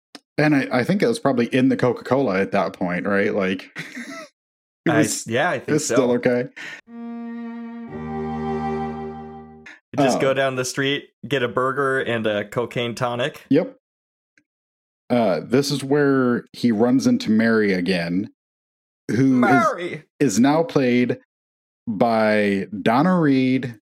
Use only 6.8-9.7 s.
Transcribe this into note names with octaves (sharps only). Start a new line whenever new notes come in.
A#3
D#2 G4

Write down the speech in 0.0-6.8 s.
and I, I think it was probably in the Coca Cola at that point, right? Like, it I- yeah, I think was so. still okay.